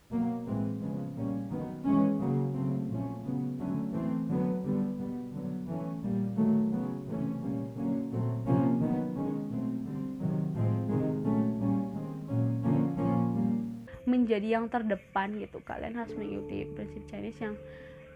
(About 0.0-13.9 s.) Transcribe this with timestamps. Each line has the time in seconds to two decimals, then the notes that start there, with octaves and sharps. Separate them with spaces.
0.11 B2 F#3 A#3
0.46 A2 E3 G#3 C4
0.81 C#3 F3 G#3 B3
1.16 A#2 G3 A#3 C#4
1.51 D#3 F#3 B3
1.85 E3 G#3 C#4
2.20 C#3 F#3 A#3
2.55 C#3 F#3 A3 C4
2.89 A#2 F3 A3 C#4
3.24 C#3 F#3 B3
3.59 D3 F#3 A3 C#4
3.93 E3 A3 C4
4.28 D3 F#3 B3
4.63 D3 G3 B3
4.98 B2 G3 B3
5.33 D3 F#3 B3
5.68 E3 A3 C#4
6.02 A#2 G3 A#3
6.37 D#3 F#3 A3
6.72 C#3 F#3 B3
7.07 C3 E3 A3 C#4
7.41 A#2 G3 A#3 C#4
7.76 D3 F#3 A#3 C#4
8.11 A#2 F#3 A3 C4
8.46 C3 F3 A#3 C#4
8.81 D#3 F#3 B3
9.15 D#3 G#3 C#4
9.49 B2 F#3 A3 C4
9.84 D3 G3 C4
10.19 C3 D#3 F#3
10.55 A2 F3 G#3 C4
10.89 C3 D#3 G#3
11.24 A#2 F#3 A3 C#4
11.59 A#2 G3 A#3 C#4
11.93 D#3 G#3 C4
12.28 A#2 F#3 A#3 C#4
12.63 D3 F3 A#3 C#4
12.97 A#2 F3 A#3 C#4
13.33 A#2 G3 A#3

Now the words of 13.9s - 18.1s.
menjadi yang terdepan gitu kalian harus mengikuti prinsip Chinese yang